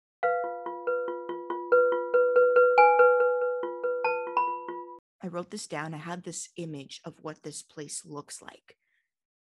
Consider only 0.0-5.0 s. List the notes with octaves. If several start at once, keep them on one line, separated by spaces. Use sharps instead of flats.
B4 F5
F4
F4
B4
F4
F4
F4
B4
F4
B4
B4
B4
B4 G#5
B4
B4
B4
F4
B4
B4 A5
F4
B5
F4
F4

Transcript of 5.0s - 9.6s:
I wrote this down. I had this image of what this place looks like.